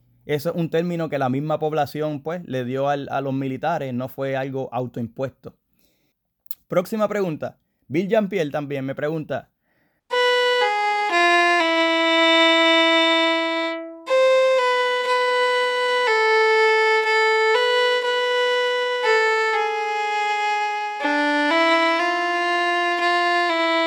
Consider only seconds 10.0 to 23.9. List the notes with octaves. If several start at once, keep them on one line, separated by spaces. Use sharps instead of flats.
B4
G#4
F4
E4
C5
B4
B4
A4
A4
B4
B4
A4
G#4
D4
E4
F4
F4
E4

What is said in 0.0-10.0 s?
Eso es un término que la misma población pues le dio a los militares, no fue algo autoimpuesto. Próxima pregunta. Bill Jean-Pierre también me pregunta,